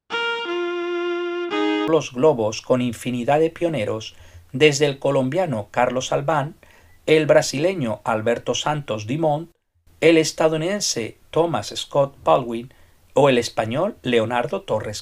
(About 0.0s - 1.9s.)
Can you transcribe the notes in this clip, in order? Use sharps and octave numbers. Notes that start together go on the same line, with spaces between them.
A#4
F4
D#4 G#4